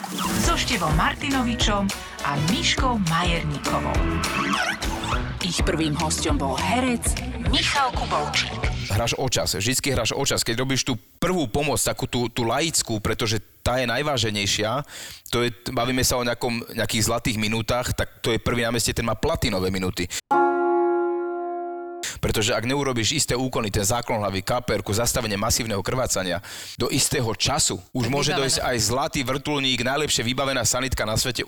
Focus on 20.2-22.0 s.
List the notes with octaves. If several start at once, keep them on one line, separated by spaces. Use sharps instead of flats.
C#4 F4